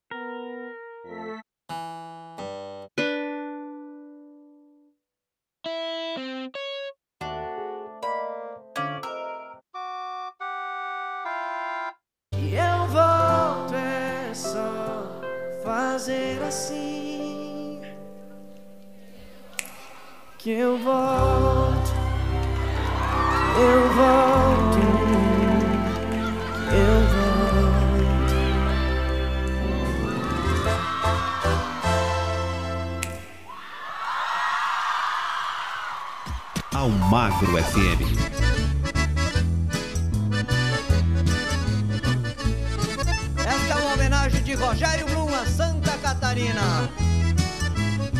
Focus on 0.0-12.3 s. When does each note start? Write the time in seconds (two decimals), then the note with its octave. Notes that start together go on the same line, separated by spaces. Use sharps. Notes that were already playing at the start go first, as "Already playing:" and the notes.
0.11 B3 A#4
1.04 F2 A3 A4 B6
1.70 E3
2.38 G2
2.98 D4 B4
5.66 E4
6.17 C4
6.55 C#5
7.21 D#2 A3 C4 D4 F#4
7.58 G#4
8.03 A#3 C5 D5 D#5 B5
8.76 F2 D3 C#4 D5 F5 G#6
9.03 C3 A#4 B4 D#5 E6
9.74 F#4 D6
10.40 G4 F#5
11.25 E4 F4 F5 G5